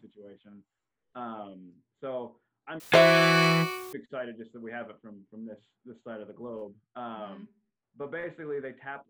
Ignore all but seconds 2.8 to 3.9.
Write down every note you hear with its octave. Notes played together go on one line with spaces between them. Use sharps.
E3 F#4 C5 E5 D6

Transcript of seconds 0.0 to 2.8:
situation. Um, so I'm